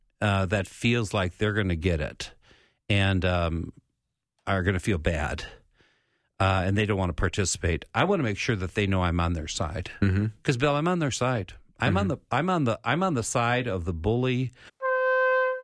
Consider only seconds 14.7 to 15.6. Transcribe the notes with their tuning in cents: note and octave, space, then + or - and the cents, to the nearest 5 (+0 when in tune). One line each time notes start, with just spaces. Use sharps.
C5 -25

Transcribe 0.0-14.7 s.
uh, that feels like they're going to get it and um, are going to feel bad. Uh, and they don't want to participate. I want to make sure that they know I'm on their side mm-hmm. because Bill, I'm on their side. I'm on the I'm on the I'm on the side of the bully